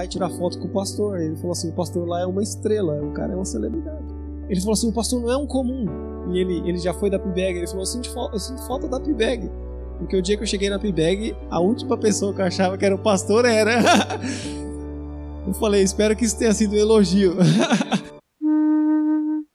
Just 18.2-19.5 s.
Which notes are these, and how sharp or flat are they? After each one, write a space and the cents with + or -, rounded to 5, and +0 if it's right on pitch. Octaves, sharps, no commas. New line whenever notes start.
D#4 -30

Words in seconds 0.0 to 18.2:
e tirar foto com o pastor. Ele falou assim: o pastor lá é uma estrela, o cara é uma celebridade. Ele falou assim: o pastor não é um comum. E ele, ele já foi da PIBEG. Ele falou: sinto, eu sinto falta da PIBEG. Porque o dia que eu cheguei na PIBEG, a última pessoa que eu achava que era o pastor era. eu falei, espero que isso tenha sido um elogio.